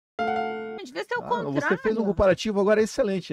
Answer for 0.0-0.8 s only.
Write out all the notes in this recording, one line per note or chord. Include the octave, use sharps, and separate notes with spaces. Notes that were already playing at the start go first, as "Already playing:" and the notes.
A3 F5
F#5
F5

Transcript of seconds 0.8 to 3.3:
Vê se é o ah, contrário. Você fez um comparativo agora excelente.